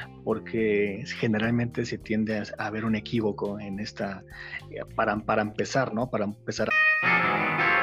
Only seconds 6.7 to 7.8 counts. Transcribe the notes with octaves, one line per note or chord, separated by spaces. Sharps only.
D#5
F3 F#3 A#3 D4 G#4 A4
G#2 E3 F#3 G#3
D#3 B3
F4 G4 A4 C5 C#5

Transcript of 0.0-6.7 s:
porque generalmente se tiende a, haber un equívoco en esta, eh, para, para empezar, ¿no? Para empezar